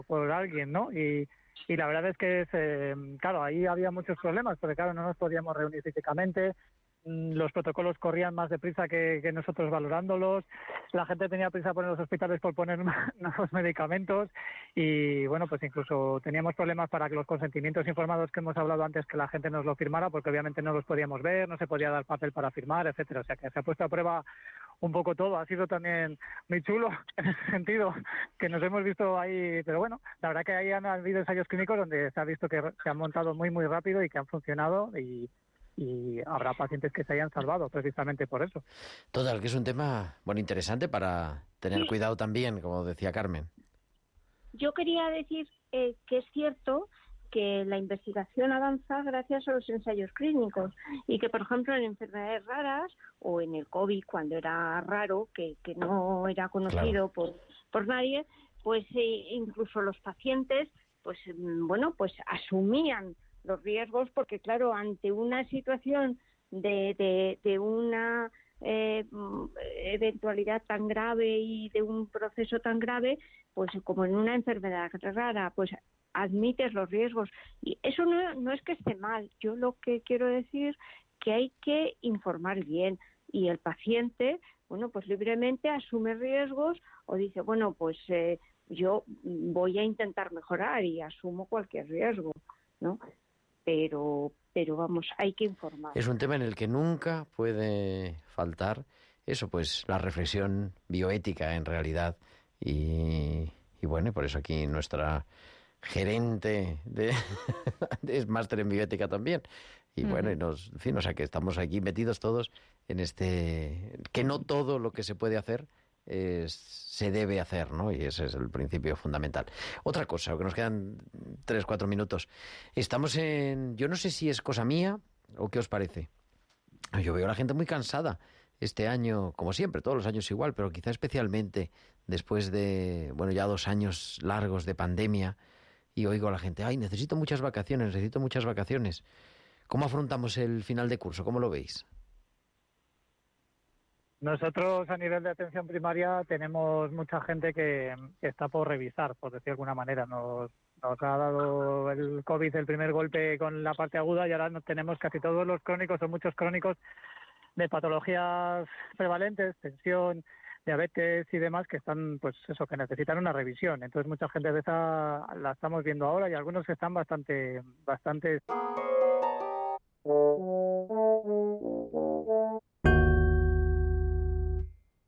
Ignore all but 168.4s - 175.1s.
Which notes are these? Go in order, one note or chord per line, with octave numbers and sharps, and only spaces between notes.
A#3 B3 G#4 B4
C5 C#5 D#5
B3 B4
A5 A#5
G4
D3
F#3
A3
G#3
A#1
D#2
A3
G1 D#2 F#4 G6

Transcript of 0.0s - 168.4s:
por alguien, ¿no? Y, y la verdad es que, es, eh, claro, ahí había muchos problemas, porque claro, no nos podíamos reunir físicamente, los protocolos corrían más deprisa que, que, nosotros valorándolos, la gente tenía prisa por los hospitales por poner nuevos medicamentos y bueno, pues incluso teníamos problemas para que los consentimientos informados que hemos hablado antes que la gente nos lo firmara porque obviamente no los podíamos ver, no se podía dar papel para firmar, etcétera, o sea que se ha puesto a prueba un poco todo. Ha sido también muy chulo en ese sentido, que nos hemos visto ahí, pero bueno, la verdad que ahí han habido ensayos clínicos donde se ha visto que se han montado muy, muy rápido y que han funcionado y, y habrá pacientes que se hayan salvado precisamente por eso. Total, que es un tema, bueno, interesante para tener sí. cuidado también, como decía Carmen. Yo quería decir eh, que es cierto que la investigación avanza gracias a los ensayos clínicos y que, por ejemplo, en enfermedades raras o en el COVID, cuando era raro, que, que no era conocido claro. por, por nadie, pues eh, incluso los pacientes, pues bueno, pues asumían los riesgos porque, claro, ante una situación de, de, una eh, eventualidad tan grave y de un proceso tan grave, pues como en una enfermedad rara, pues admites los riesgos. Y eso no, no es que esté mal. Yo lo que quiero decir que hay que informar bien y el paciente, bueno, pues libremente asume riesgos o dice, bueno, pues eh, yo voy a intentar mejorar y asumo cualquier riesgo, ¿no? Pero, pero vamos, hay que informar. Es un tema en el que nunca puede faltar eso, pues la reflexión bioética en realidad. Y, y bueno, por eso aquí nuestra gerente de, es máster en bioética también. Y bueno, y nos, en fin, o sea que estamos aquí metidos todos en este que no todo lo que se puede hacer se debe hacer, ¿no? Y ese es el principio fundamental. Otra cosa, que nos quedan tres, cuatro minutos. Estamos en, yo no sé si es cosa mía o qué os parece. Yo veo a la gente muy cansada este año, como siempre, todos los años igual, pero quizá especialmente después de, bueno, ya dos años largos de pandemia, y oigo a la gente, ay, necesito muchas vacaciones, necesito muchas vacaciones. ¿Cómo afrontamos el final de curso? ¿Cómo lo veis? Nosotros a nivel de atención primaria tenemos mucha gente que, está por revisar, por decir de alguna manera. Nos, nos ha dado el COVID el primer golpe con la parte aguda y ahora no tenemos casi todos los crónicos o muchos crónicos de patologías prevalentes, tensión, diabetes y demás que están, pues eso, que necesitan una revisión. Entonces mucha gente de esa la estamos viendo ahora y algunos que están bastante, bastante,